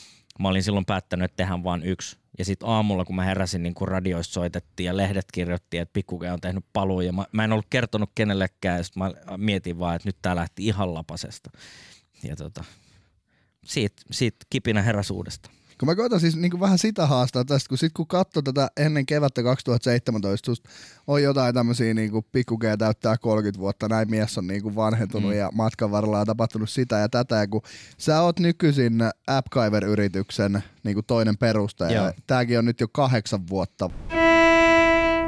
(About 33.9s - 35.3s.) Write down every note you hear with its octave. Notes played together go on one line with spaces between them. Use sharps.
E4